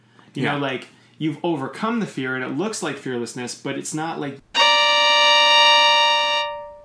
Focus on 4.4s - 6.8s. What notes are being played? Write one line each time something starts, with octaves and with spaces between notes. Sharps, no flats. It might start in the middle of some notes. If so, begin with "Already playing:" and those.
D5 A#5